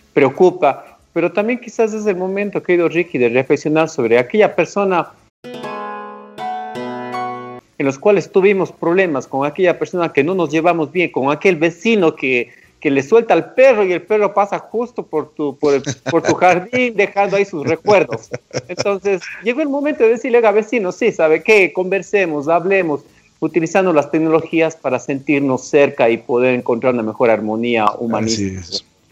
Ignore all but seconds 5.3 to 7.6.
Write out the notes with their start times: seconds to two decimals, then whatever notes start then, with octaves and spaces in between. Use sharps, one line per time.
5.44 B3
5.54 A3
5.63 G#3 A4 C#5 G#5
6.38 A3 B4 F#5 B5
6.75 B2 B3
7.12 B4 F#5 C#6